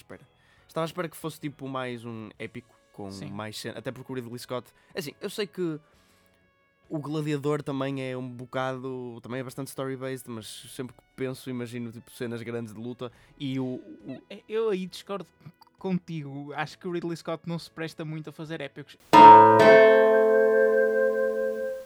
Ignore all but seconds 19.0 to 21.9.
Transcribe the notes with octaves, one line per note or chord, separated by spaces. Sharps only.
A2 C5 A#5
A3 C4